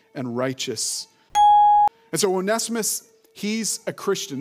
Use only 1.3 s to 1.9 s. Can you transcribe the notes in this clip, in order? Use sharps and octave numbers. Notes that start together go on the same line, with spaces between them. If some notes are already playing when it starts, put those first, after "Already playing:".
G#5